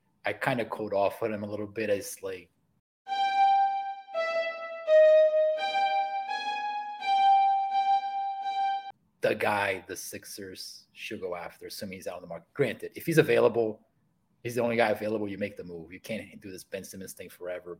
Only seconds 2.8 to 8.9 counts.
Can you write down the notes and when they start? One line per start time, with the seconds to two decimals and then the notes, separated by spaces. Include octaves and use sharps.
3.09 G5
4.15 E5
4.87 D#5
5.57 G5
6.29 G#5
7.00 G5
7.71 G5
8.42 G5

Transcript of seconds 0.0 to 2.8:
I kind of quote off on him a little bit as like